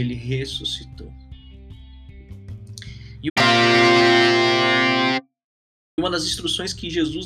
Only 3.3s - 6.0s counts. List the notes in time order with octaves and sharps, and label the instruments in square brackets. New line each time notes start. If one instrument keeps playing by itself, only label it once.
[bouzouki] A#2 F4 [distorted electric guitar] C4 G4